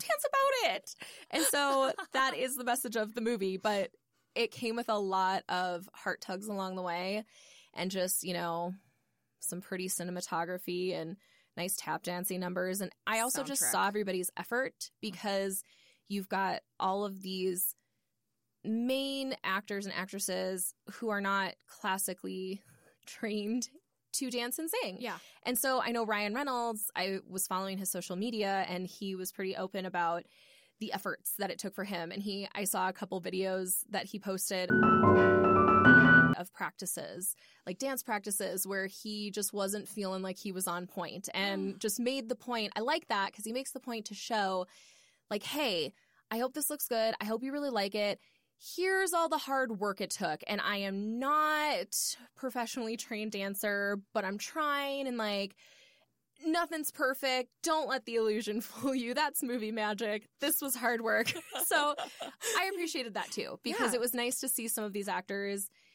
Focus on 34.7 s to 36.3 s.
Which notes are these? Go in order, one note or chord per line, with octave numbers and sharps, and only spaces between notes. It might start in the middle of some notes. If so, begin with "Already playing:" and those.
Already playing: E2 C3 F#3 A3 F#6
E6
G2 F#3 A3 C6
E6
D6
E6
E2 C3 E3 F#6
F#6